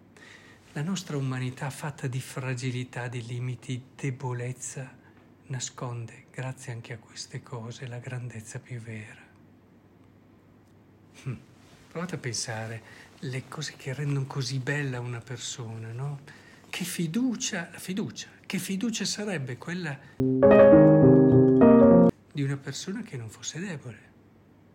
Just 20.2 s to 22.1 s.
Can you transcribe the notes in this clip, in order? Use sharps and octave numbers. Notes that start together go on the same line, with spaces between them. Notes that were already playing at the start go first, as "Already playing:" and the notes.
Already playing: C3
G#3 C#5
D#5
C#5
D#3
C3
C3
A#3 D#5
C#5
F3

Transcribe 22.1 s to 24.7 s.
di una persona che non fosse debole?